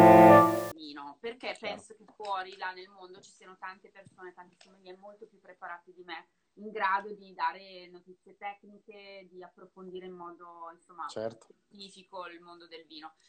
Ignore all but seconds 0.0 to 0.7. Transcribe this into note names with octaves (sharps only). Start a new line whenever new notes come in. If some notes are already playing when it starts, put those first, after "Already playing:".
Already playing: A2 F3
D5